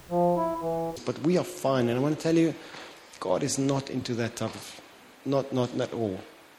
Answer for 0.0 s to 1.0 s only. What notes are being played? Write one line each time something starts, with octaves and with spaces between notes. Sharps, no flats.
F3
E4
E3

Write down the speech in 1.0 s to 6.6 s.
But we are fine. And I want to tell you, God is not into that type of, not, not at all.